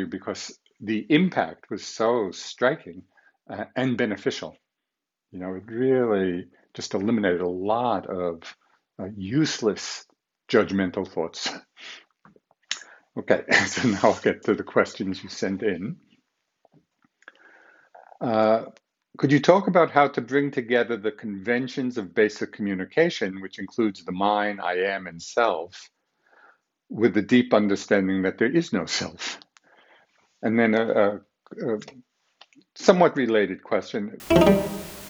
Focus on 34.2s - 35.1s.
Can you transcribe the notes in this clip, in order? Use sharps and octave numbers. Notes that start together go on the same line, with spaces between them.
E4
F3
D#4
G3